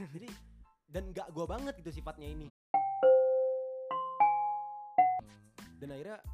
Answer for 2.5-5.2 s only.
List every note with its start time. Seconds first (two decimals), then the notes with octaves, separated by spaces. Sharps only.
2.74 G5
3.03 C5
3.91 C6
4.20 G#5
4.98 F#5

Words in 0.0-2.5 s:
jadi dan nggak gua banget gitu sifatnya ini.